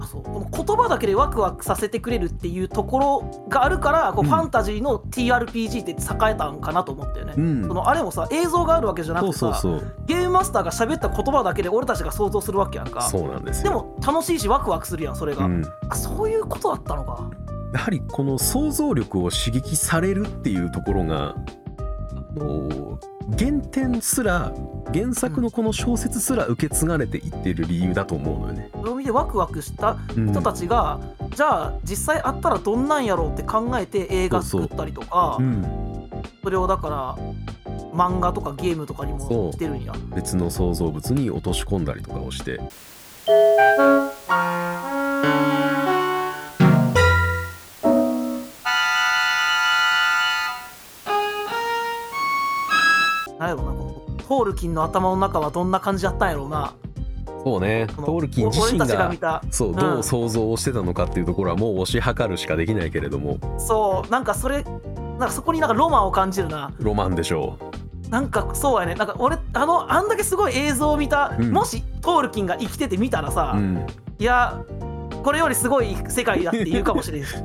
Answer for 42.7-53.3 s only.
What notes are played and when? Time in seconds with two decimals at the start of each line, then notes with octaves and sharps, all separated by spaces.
43.27 G#4 E5 G7
43.58 G5
43.78 C#4
44.29 F3 A#5 C#6 F6
44.84 C#4
45.23 D3
45.86 F#4
46.60 C3 D#3 F#3 A#3
46.95 F2 B4 B5 F6 A#6 B6
47.83 B3 D#4 C#5 E5
48.66 F#5 A5 B5 D#6 F6 F#6
51.07 G#4
51.49 A#4
52.13 C#6
52.70 E6 G#6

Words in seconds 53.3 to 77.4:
なんやろなこのトールキンの頭の中はどんな感じだったんやろうな。そうね。トールキン自身がが見たそううん。どう想像をしてたのかっていうところはもう推し量るしかできないけれども。そうなんかそれなんかそこになんかロマンを感じるな。ロマンでしょなんかそうやね。なんか俺あのあんだけすごい映像を見た、うん。もしトールキンが生きてて見たらさ、う、うん、いやこれよりすごい世界だって言うかもしれんし。